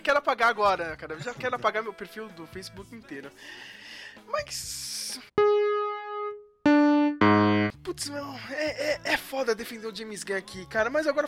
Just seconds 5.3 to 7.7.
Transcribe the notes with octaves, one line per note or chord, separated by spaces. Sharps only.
G#4
D4
G#2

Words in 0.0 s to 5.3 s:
quero apagar agora, cara. Eu já quero apagar meu perfil do Facebook inteiro. Mas.